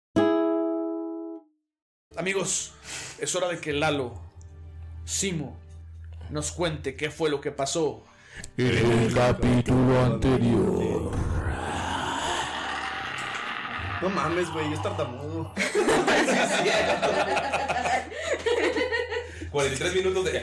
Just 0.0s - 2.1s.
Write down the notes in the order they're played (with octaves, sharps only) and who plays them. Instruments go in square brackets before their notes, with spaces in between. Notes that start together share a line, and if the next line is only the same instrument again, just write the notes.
[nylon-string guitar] E4 G#4